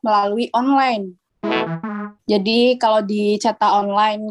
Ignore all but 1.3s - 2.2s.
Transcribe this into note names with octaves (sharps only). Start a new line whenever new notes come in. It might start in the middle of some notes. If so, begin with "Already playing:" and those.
B2 G#3 A3 E4
E3
E3
A3
G#3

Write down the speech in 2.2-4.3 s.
Jadi kalau di cetak online